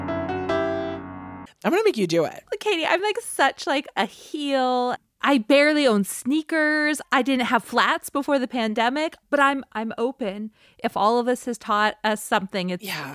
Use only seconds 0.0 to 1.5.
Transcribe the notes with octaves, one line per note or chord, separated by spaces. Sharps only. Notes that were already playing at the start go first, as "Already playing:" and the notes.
Already playing: G1 F#2 D3
E4
F#4
E4 G4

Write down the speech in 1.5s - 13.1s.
I'm going to make you do it. Look, Katie, I'm like such like a heel. I barely own sneakers. I didn't have flats before the pandemic, but I'm I'm open. If all of us has taught us something, it's Yeah.